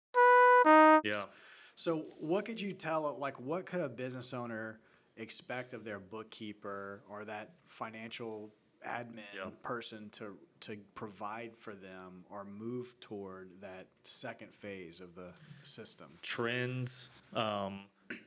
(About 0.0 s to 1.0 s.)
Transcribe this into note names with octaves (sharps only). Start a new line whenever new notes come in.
B4
D#4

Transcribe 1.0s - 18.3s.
Yeah. So what could you tell? Like, what could a business owner expect of their bookkeeper or that financial admin Yeah. person to to provide for them or move toward that second phase of the system? trends, um,